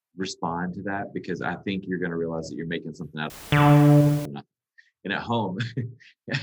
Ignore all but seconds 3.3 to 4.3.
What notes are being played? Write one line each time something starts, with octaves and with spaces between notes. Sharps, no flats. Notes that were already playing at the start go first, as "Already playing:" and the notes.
D3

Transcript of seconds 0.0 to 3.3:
respond to that, because I think you're going to realize that you're making something out